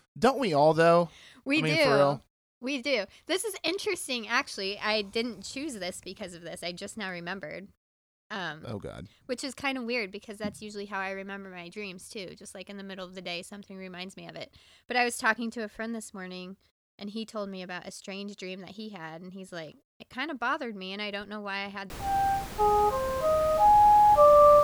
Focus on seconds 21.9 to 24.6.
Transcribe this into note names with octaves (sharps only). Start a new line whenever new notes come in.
G5
G#4
C5
D#5
G#5
D5